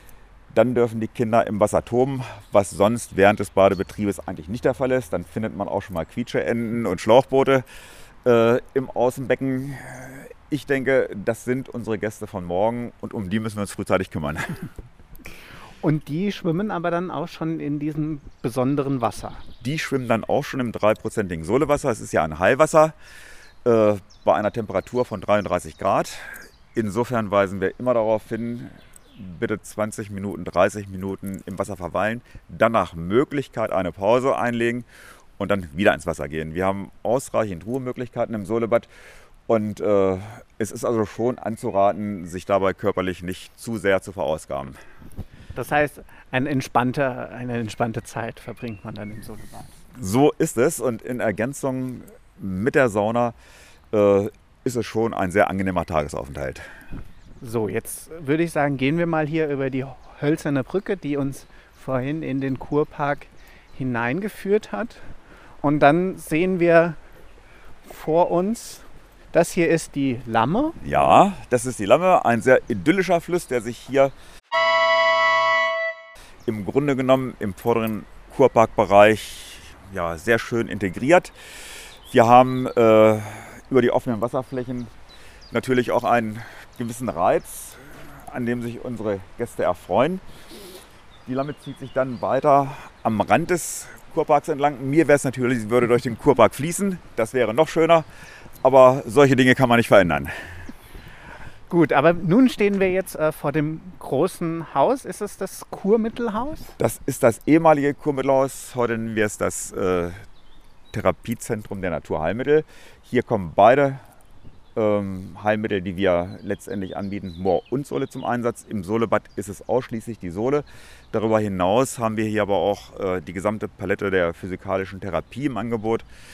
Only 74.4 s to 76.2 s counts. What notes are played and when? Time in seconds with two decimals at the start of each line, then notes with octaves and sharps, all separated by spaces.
74.54 E5 B5 C#6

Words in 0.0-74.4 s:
Dann dürfen die Kinder im Wasser toben, was sonst während des Badebetriebes eigentlich nicht der Fall ist. Dann findet man auch schon mal Quietscheenten und Schlauchboote äh, im Außenbecken. Ich denke, das sind unsere Gäste von morgen und um die müssen wir uns frühzeitig kümmern. Und die schwimmen aber dann auch schon in diesem besonderen Wasser. Die schwimmen dann auch schon im dreiprozentigen Solewasser. Es ist ja ein Heilwasser äh, bei einer Temperatur von 33 Grad. Insofern weisen wir immer darauf hin, bitte 20 Minuten, 30 Minuten im Wasser verweilen, dann nach Möglichkeit eine Pause einlegen und dann wieder ins Wasser gehen. Wir haben ausreichend Ruhemöglichkeiten im Solebad und äh, es ist also schon anzuraten, sich dabei körperlich nicht zu sehr zu verausgaben. Das heißt, eine entspannte, eine entspannte Zeit verbringt man dann im Solebad. So ist es und in Ergänzung mit der Sauna äh, ist es schon ein sehr angenehmer Tagesaufenthalt. So, jetzt würde ich sagen, gehen wir mal hier über die hölzerne Brücke, die uns vorhin in den Kurpark hineingeführt hat. Und dann sehen wir vor uns, das hier ist die Lamme. Ja, das ist die Lamme, ein sehr idyllischer Fluss, der sich hier